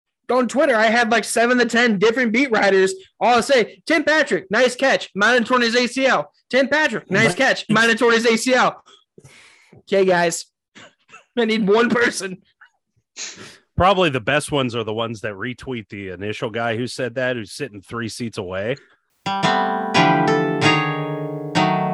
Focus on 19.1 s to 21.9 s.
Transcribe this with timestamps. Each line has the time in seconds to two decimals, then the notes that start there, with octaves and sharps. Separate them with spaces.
19.26 G3
19.43 G3 A3 B3 C4
19.94 D3 E3 F3 G3 G4 B4
20.27 A4
20.61 D3 D#3 D#4 G#4 C#5 A#5
21.55 D#3 F#3 A3 D#4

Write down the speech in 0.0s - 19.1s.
on Twitter, I had like seven to ten different beat writers all say, Tim Patrick, nice catch, might have torn his ACL. Tim Patrick, nice catch, might have torn his ACL. Okay, guys, I need one person. Probably the best ones are the ones that retweet the initial guy who said that, who's sitting three seats away.